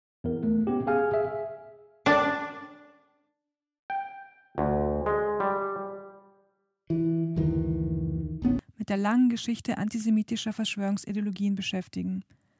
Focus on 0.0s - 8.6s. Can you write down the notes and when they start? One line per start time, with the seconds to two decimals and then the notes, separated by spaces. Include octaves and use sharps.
0.24 E2 A#4
0.43 A3
0.67 B3 C#4 G4
0.87 G#4 F5 G#5 F6
1.12 G#4 E5
2.06 D4
3.90 G5
4.58 D2
5.06 G#3
5.40 G3
6.90 E3
7.36 F#1 D2 D#3 E3
8.42 D1 G#1 B3 C#4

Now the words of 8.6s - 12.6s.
mit der langen Geschichte antisemitischer Verschwörungsideologien beschäftigen.